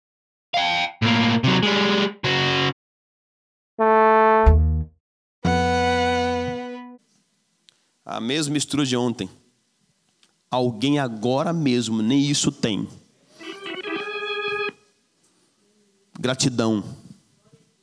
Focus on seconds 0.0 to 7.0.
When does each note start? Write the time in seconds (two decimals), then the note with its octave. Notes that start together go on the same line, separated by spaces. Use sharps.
0.54 F5 G5
1.02 A2 A#3
1.44 C3 F#3
1.63 G3 G#3
2.24 C#3 F#4
3.80 A3
4.46 D#2
5.45 F2 B3 B4 F#5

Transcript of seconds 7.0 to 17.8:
A mesma mistura de ontem. Alguém agora mesmo nem isso tem. Gratidão